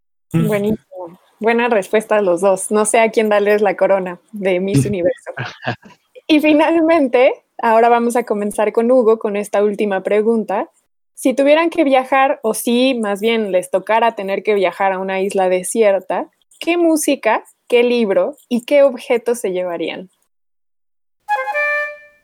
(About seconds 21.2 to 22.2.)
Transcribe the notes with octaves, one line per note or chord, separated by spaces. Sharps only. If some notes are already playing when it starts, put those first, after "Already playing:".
G#5
C5
G#5
D5